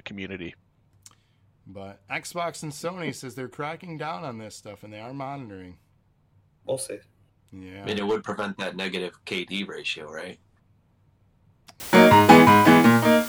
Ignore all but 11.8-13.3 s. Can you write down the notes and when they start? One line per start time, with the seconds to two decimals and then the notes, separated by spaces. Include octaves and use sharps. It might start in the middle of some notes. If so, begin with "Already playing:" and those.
11.93 F#3 A#3 D#4
12.11 G#2 A#5
12.28 E3 G#3 B3 G#5
12.47 G#2 B5
12.65 E3 G#3 B3
12.84 A#2
13.02 A#3 D#4